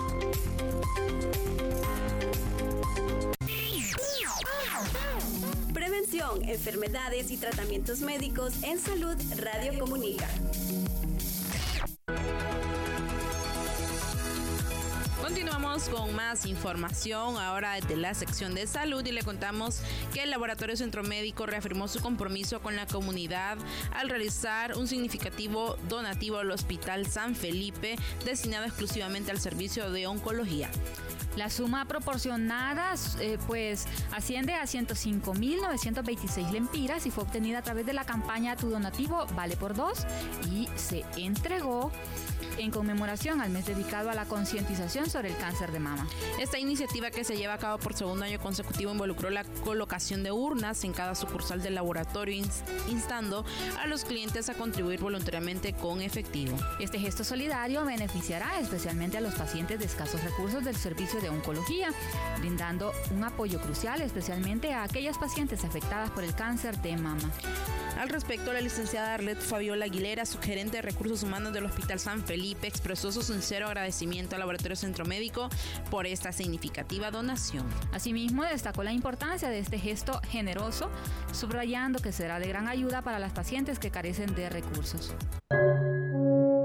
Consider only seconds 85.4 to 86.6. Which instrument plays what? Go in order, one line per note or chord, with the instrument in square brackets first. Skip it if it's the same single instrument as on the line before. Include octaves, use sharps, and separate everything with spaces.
[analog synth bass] C#3 [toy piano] F#4 D5
[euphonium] C#4